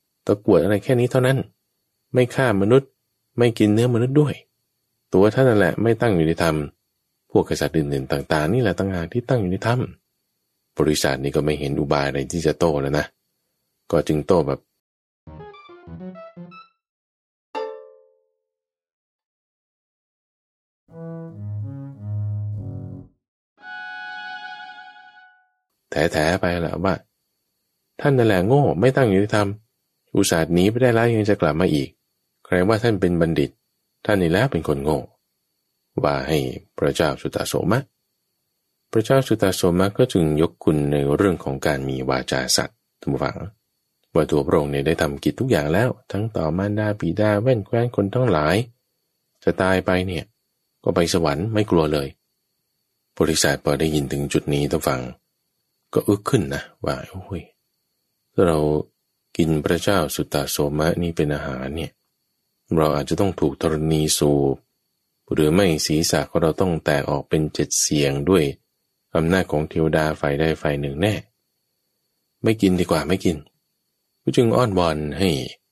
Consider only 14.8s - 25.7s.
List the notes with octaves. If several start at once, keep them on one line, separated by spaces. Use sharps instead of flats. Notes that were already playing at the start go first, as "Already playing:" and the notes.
D#2
G#4
D6
F4
E2
F#3
E5
F3
E6
A4 C5 D5
E3
G#2
C#3
G#2
F#1
F#5 G#5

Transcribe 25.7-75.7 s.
แถๆไปแหละว่าท่านนั่นแหละโง่ไม่ตั้งอยู่ในธรรมอุตส่าห์หนีไปได้แล้วยังจะกลับมาอีกใครว่าท่านเป็นบัณฑิตท่านนี่แล้วเป็นคนโง่ว่าให้พระเจ้าสุตตโสมะพระเจ้าสุตตโสมะก็จึงยกคุณในเรื่องของการมีวาจาสัตว์ทุกฝังว่าตัวพระองค์เนี่ยได้ทำกิจทุกอย่างแล้ว ทั้งต่อมารดาปีดาแว่นแคว้นคนทั้งหลายจะตายไปเนี่ยก็ไปสวรรค์ไม่กลัวเลยบริษัทพอได้ยินถึงจุดนี้ทุกฝังก็อึกขึ้นนะว่าโอ้ยเรากินพระเจ้าสุตตโสมะนี่เป็นอาหารเนี่ยเราอาจจะต้องถูกธรณีสูบหรือไม่ศีรษะของเราต้องแตกออกเป็นเจ็ดเสียงด้วยอำนาจของเทวดาฝ่ายใดฝ่ายหนึ่งแน่ไม่กินดีกว่าไม่กินก็จึงอ้อนวอนให้